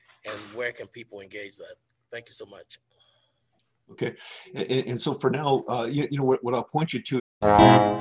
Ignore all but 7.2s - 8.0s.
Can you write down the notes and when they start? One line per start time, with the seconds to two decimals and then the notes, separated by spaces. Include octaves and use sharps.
7.42 E2 G#2
7.59 B2 G#3 C4 E4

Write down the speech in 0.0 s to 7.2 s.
and where can people engage that? Thank you so much. Okay, and, and so for now, uh, you, you, know what, what I'll point you to